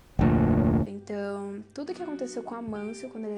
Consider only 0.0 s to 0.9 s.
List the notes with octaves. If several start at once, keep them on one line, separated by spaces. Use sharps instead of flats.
F1 D2 A#2